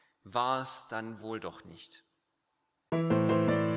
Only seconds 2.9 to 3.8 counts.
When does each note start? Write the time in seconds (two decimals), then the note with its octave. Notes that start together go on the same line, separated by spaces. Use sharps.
2.92 E3 E4
3.10 A2 C5
3.29 E3 C5
3.48 A2 D5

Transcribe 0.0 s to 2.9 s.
war es dann wohl doch nicht.